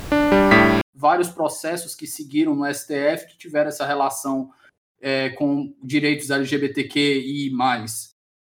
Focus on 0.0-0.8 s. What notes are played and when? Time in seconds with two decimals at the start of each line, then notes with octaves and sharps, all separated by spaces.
0.12 D4
0.32 G3
0.51 A2 B6